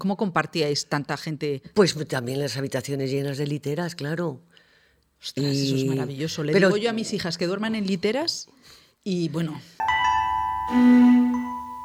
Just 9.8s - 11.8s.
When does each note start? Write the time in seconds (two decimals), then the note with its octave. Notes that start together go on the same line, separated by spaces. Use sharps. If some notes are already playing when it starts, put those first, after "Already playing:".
Already playing: G5 A5
9.88 B5
10.04 A5
10.69 B3
11.34 B5